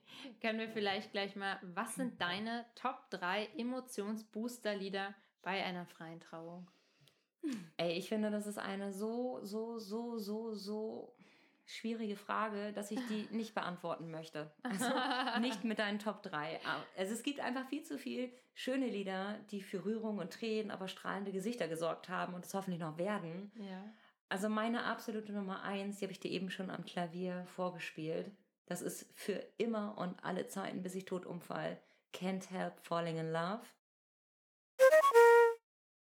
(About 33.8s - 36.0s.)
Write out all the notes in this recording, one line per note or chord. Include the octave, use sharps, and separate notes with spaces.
C5
D#5
C#6
A#4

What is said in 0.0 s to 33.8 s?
können wir vielleicht gleich mal, was sind deine Top 3 Emotionsbooster-Lieder bei einer freien Trauung? Ey, ich finde, das ist eine so, so, so, so, so schwierige Frage, dass ich die nicht beantworten möchte. Also nicht mit deinen Top 3. Also es gibt einfach viel zu viel schöne Lieder, die für Rührung und Tränen, aber strahlende Gesichter gesorgt haben und es hoffentlich noch werden. Ja. Also meine absolute Nummer 1, die habe ich dir eben schon am Klavier vorgespielt. Das ist für immer und alle Zeiten, bis ich tot umfall. Can't Help Falling in Love.